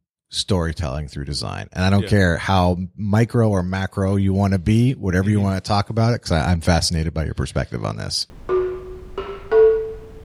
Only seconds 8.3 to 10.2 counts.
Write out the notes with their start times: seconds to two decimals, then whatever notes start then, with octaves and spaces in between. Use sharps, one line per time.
8.49 F#4
9.18 G4
9.52 A4